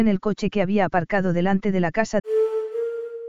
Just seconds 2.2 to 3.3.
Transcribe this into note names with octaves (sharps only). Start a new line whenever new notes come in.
A4
A#4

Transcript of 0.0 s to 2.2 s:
en el coche que había aparcado delante de la casa